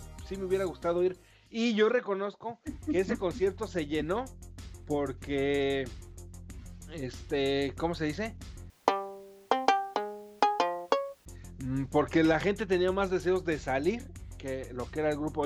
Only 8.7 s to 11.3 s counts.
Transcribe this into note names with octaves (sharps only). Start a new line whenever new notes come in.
G3
C4
G4
G#3
G#4
F3
C#5